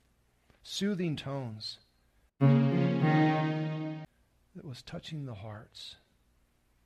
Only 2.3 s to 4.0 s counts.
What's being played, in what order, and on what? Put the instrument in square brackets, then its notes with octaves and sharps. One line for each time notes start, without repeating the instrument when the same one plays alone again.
[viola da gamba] C#3 [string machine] A#3
[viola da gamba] F3 [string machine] C#4
[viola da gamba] D#3 [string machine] D#4